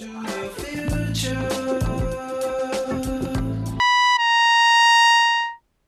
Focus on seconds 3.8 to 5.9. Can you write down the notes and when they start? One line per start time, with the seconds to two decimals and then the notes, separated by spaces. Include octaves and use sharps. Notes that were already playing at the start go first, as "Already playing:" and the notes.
Already playing: B5
4.19 A#5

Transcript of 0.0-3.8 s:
the future.